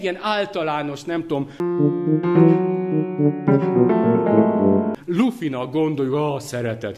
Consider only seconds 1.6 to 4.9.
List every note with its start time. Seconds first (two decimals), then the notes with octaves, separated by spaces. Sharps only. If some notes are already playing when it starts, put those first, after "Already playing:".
Already playing: F3
1.79 D3
2.07 D#3
2.23 F3
2.35 E3 F#3
2.91 D#3
3.19 D3
3.47 C#3 G3
3.62 F#3
3.75 B2 F3
3.89 A3
4.03 A#2 A#3
4.15 A3
4.26 G#3
4.32 A2
4.37 A3
4.59 G2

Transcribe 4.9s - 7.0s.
lufina gondoljuk, ah, szeretet,